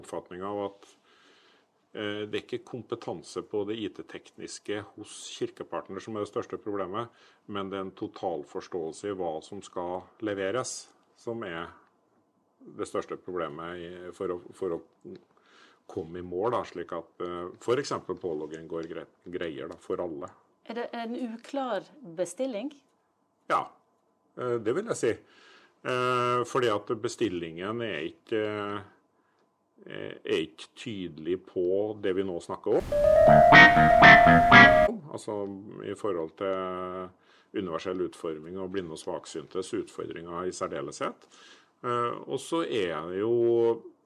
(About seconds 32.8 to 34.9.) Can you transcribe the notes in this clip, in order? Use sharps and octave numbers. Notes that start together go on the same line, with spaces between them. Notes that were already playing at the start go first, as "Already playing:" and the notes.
D5
D#5
E5
D2 F5
D3 F#3 B3 D#4
D#2 F5
E5
D3 F#3 A3 C4 F5
E2
B2 G3 A#3 C#4
D#5